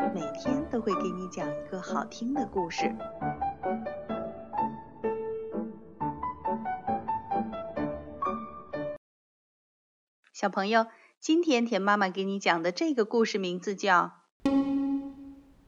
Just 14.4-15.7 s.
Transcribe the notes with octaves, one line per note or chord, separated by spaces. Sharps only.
C#4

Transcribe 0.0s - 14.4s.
每天都会给你讲一个好听的故事。小朋友，今天甜妈妈给你讲的这个故事名字叫